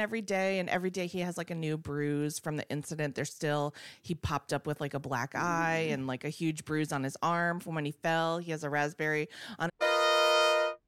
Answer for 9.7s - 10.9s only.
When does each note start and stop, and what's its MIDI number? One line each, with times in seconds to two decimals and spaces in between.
9.82 10.69 65
9.82 10.69 70
9.82 10.69 71
9.82 10.69 75